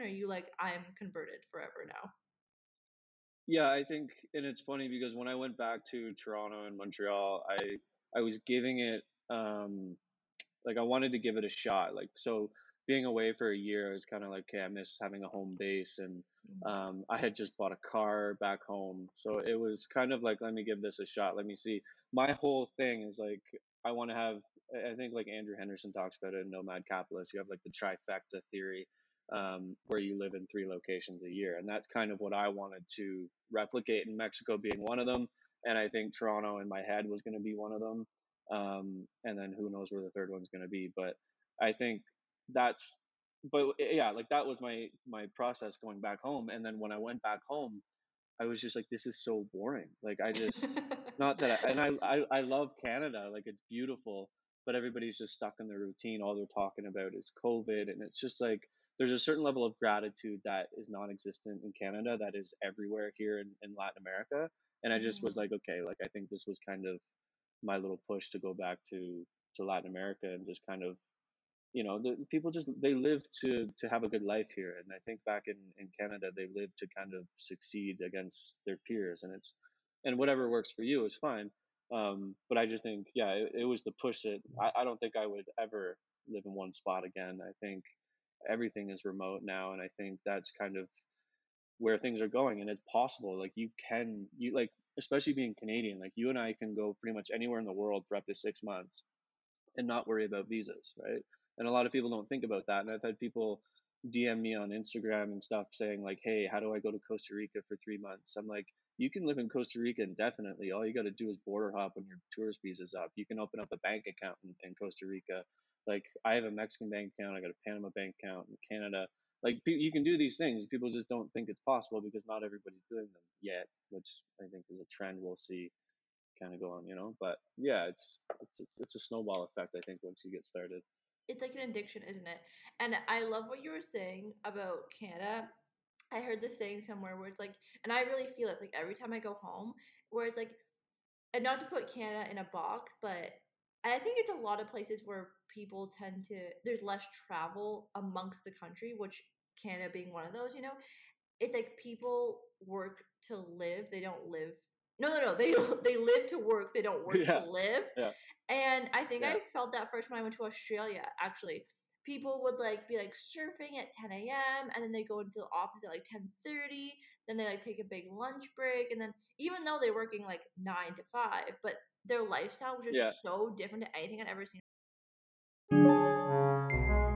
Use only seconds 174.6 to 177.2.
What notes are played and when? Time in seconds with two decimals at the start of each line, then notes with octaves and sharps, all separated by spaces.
175.71 D3 F#3 D4 G#4
175.85 C#5 A5
176.25 C#3
176.70 B1 B2 C7
176.88 G#3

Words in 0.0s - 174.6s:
Or are you like, I'm converted forever now? Yeah, I think, and it's funny because when I went back to Toronto and Montreal, I I was giving it um like I wanted to give it a shot. Like so being away for a year, I was kind of like, okay, I miss having a home base and Mm. um I had just bought a car back home. So it was kind of like, let me give this a shot. Let me see. My whole thing is like I want to have I think like Andrew Henderson talks about it in Nomad Capitalist, you have like the trifecta theory um, where you live in three locations a year. And that's kind of what I wanted to replicate in Mexico being one of them. And I think Toronto in my head was going to be one of them. Um, and then who knows where the third one's going to be. But I think that's, but yeah, like that was my, my process going back home. And then when I went back home, I was just like, this is so boring. Like I just, not that I, and I, I, I love Canada. Like it's beautiful, but everybody's just stuck in their routine. All they're talking about is COVID. And it's just like, there's a certain level of gratitude that is non-existent in Canada that is everywhere here in, in Latin America. And I just was Mm. like, okay, like I think this was kind of my little push to go back to to Latin America and just kind of, you know, the people just they live to to have a good life here. And I think back in in Canada, they live to kind of succeed against their peers, and it's and whatever works for you is fine. Um, but I just think, yeah, it, it was the push that I, I don't think I would ever live in one spot again. I think everything is remote now and i think that's kind of where things are going and it's possible like you can you like especially being canadian like you and i can go pretty much anywhere in the world for up to six months and not worry about visas right and a lot of people don't think about that and i've had people dm me on instagram and stuff saying like hey how do i go to costa rica for three months i'm like you can live in costa rica indefinitely all you got to do is border hop when your tourist visa's up you can open up a bank account in, in costa rica like I have a Mexican bank account, I got a Panama bank account in Canada. Like you can do these things. People just don't think it's possible because not everybody's doing them yet, which I think is a trend we'll see kind of go on, you know. But yeah, it's it's it's, it's a snowball effect. I think once you get started. it's like an addiction, isn't it? And I love what you were saying about Canada. I heard this saying somewhere where it's like, and I really feel it's like every time I go home, where it's like, and not to put Canada in a box, but I think it's a lot of places where people tend to, there's less travel amongst the country, which Canada being one of those, you know? It's like people work to live, they don't live. No, no, no. They they live to work. They don't work Yeah. to live. Yeah. And I think Yeah. I felt that first when I went to Australia. Actually, people would like be like surfing at 10 a.m. and then they go into the office at like 10:30. Then they like take a big lunch break, and then even though they're working like nine to five, but their lifestyle was just Yeah. so different to anything I'd ever seen.